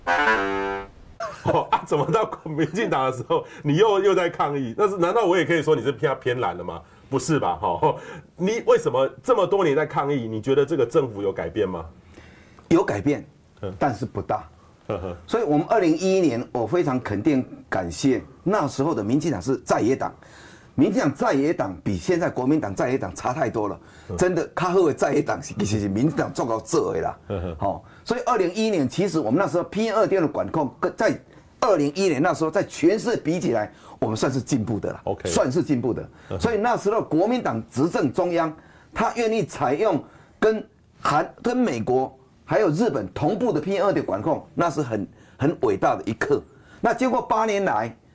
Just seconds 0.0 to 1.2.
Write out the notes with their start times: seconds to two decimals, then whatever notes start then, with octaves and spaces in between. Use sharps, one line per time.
0.07 F2
0.16 D3
0.26 A2
0.35 G2